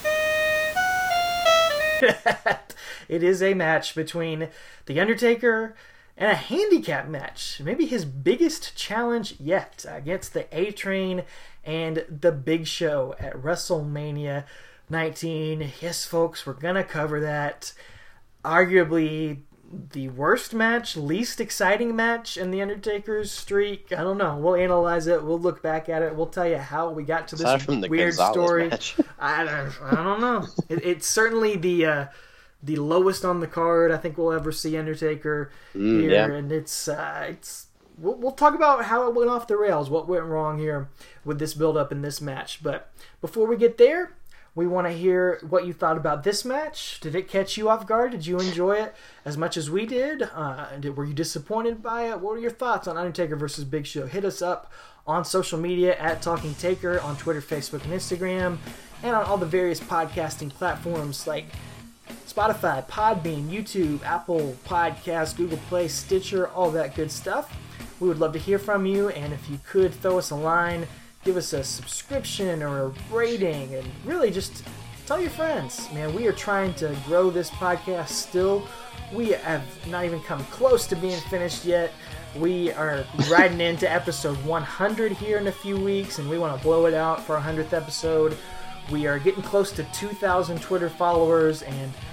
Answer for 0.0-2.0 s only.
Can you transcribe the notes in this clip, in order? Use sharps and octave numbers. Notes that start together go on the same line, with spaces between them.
D#5
F#5
F5
E5
D5
D#5